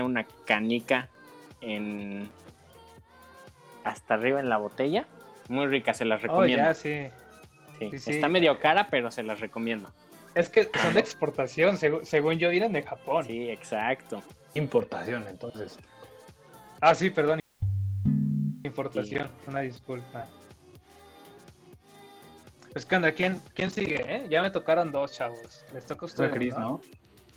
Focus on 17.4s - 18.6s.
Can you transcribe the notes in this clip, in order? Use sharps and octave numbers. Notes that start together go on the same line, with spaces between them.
G2
D3 G#3 B3